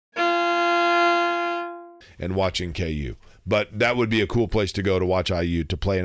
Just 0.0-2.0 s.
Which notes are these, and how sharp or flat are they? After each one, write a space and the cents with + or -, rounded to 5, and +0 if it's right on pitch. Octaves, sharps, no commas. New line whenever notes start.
F4 -20 G#5 +0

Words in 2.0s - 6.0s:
and watching KU. But that would be a cool place to go to watch IU to play in